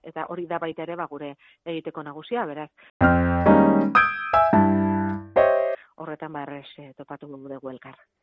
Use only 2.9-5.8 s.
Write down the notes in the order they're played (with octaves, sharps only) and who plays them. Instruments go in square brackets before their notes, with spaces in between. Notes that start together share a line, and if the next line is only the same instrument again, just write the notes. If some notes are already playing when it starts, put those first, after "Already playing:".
[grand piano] F2 C4 F6
D#3 G3 G#3 A#3 C#4 D#4
D#6 E6 G6 G#6 D7
E5 G#5 E6
G2 E4 A5
G4 C5 C#5 D#5 E5